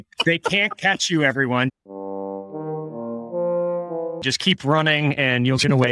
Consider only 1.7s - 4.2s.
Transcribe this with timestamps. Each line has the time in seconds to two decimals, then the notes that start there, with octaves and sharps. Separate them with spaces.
1.88 G2
2.52 D#3
2.90 A#2
3.31 F3
3.89 E3